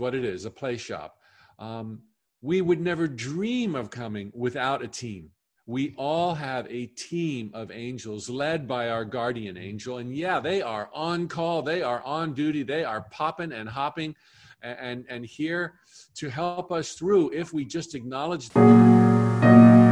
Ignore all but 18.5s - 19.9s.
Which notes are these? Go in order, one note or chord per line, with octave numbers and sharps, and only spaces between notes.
A#2 F#3 G#4
A#2 F#3 D#5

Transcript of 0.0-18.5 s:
what it is, a play shop, um, we would never dream of coming without a team. We all have a team of angels led by our guardian angel. And yeah, they are on call, they are on duty, they are popping and hopping and, and, and here to help us through if we just acknowledge